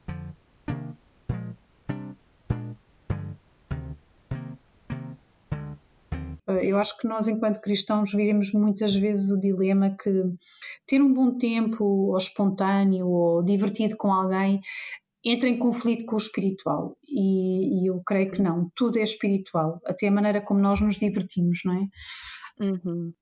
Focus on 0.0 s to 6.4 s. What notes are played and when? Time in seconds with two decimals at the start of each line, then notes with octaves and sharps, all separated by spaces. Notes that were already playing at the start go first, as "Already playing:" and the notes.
0.08 F2 D3 F3
0.68 C3 D#3 A#3 D4
1.29 A#2 F3 G#3
1.89 C3 G3 D4
2.50 A#2 G#3 D4
3.09 G2 D3 F3 G#3
3.70 D2 C3 D#3
4.31 C3 D#3 A#3
4.90 C3 D#3 A#3
5.52 D2 D3 G#3
6.12 D#2 D3 F3 C4